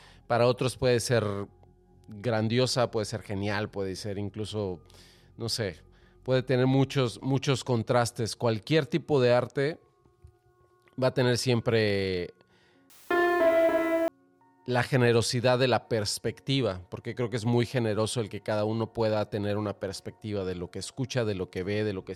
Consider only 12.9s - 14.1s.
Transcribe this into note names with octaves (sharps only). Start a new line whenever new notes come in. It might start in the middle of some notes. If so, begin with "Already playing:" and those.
F4
E4
E4